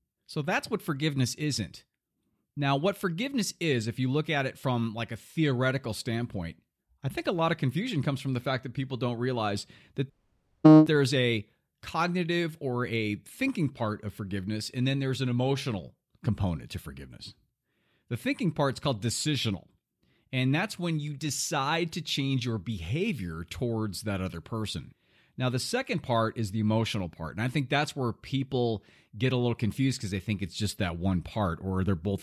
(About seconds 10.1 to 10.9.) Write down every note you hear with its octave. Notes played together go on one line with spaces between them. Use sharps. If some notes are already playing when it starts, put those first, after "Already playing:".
D#3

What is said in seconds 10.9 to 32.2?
there's a cognitive or a thinking part of forgiveness, and then there's an emotional component to forgiveness. The thinking part's called decisional. And that's when you decide to change your behavior towards that other person. Now, the second part is the emotional part. And I think that's where people get a little confused because they think it's just that one part or they're both